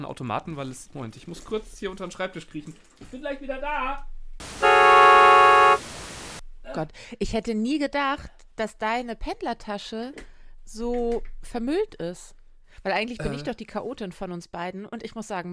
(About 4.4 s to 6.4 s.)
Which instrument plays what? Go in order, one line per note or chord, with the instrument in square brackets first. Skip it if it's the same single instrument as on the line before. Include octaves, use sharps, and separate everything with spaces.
[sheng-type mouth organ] F#4 G#4 A4 C#5 F6